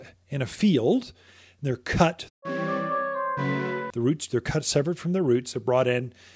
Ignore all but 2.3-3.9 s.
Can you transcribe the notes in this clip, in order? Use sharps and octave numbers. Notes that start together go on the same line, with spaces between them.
E3 G3 C4 C#5
D5
C#5
C5
C#3 F#3 A3 B4
B4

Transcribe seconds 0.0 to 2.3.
in a field. They're cut.